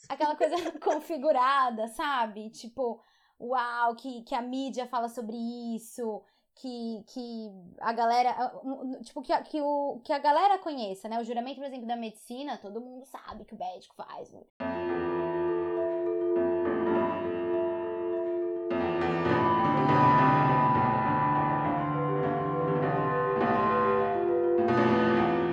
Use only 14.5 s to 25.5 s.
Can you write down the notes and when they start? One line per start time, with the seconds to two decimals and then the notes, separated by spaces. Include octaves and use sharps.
14.60 F2 E5
14.75 F4
14.89 E2 A4
15.04 F4
15.19 E5
15.34 F4
15.48 A4
15.62 F4
15.77 E5
15.92 F4
16.06 A4
16.21 F4
16.36 F2 E5
16.51 F4
16.65 A1 A2 A4
16.81 F4
16.87 G2
16.95 F2 E5
17.10 F4
17.24 A4
17.39 F4
17.54 E5
17.68 F4
17.83 A4
17.98 F4
18.13 E5
18.27 F4
18.42 A4
18.56 F4
18.71 F2 E5
18.81 E2
18.86 F4
19.01 E2 A4
19.15 F4
19.25 B2
19.29 A1 A2 B5
19.45 D6
19.59 G5
19.65 D3
19.74 C3 C5
19.88 B1 B2 B5
20.03 D6
20.11 D3
20.18 C2 C3 G5
20.33 C5
20.47 B2 B5
20.60 A2 D6
20.75 B1 B2 G5
20.92 C5
21.05 D2 D3 B5
21.21 D6
21.35 E2 E3 G5
21.50 C5
21.64 D2 D3 F5
21.80 C6
21.94 B4
22.08 G4
22.15 E3
22.23 D2 D3 F5
22.38 C6
22.53 B4
22.61 E3
22.67 D3 G4
22.75 C3
22.82 B1 B2 F5
22.97 C6
23.12 B4
23.26 G4
23.36 A2
23.41 B1 B2 F5
23.55 C6
23.70 B4
23.85 G4
24.00 F5
24.15 F4
24.28 B4
24.44 F4
24.58 A2 F5
24.68 B2
24.73 A1 A2 F4
24.87 F2 B4
25.03 F2 F4
25.17 E2 F5
25.32 F4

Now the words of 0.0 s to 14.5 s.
Aquela coisa configurada, sabe? Tipo, uau, que, que a mídia fala sobre isso que, que a galera, tipo, que, que, o, que a galera conheça, né? O juramento, por exemplo, da medicina, todo mundo sabe que o médico faz.